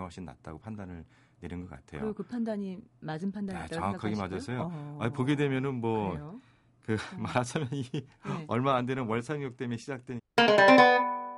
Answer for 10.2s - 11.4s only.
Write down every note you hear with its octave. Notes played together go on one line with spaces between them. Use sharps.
A#3
G#3
G3
C4
B3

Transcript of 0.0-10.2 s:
훨씬 낫다고 판단을 내린 것 같아요. 그리고 그 판단이 맞은 판단이라고 네, 정확하게 맞았어요. 어, 아니, 보게 되면은 뭐 그래요? 그 어. 말하자면 이 네. 얼마 안 되는 월상역 때문에 시작된